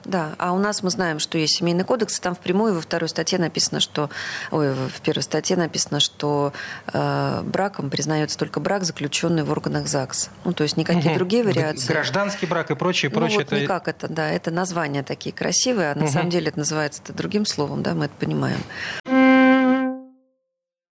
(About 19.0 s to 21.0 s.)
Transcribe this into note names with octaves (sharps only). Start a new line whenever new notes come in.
C4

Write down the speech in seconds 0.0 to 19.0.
да. А у нас мы знаем, что есть семейный кодекс, и там впрямую во второй статье написано, что... Ой, в первой статье написано, что э, браком признается только брак, заключенный в органах ЗАГСа. Ну, то есть никакие угу. другие вариации. Гражданский брак и прочее, прочее. Ну, вот это... никак это, да. Это названия такие красивые, а на угу. самом деле это называется другим словом, да, мы это понимаем.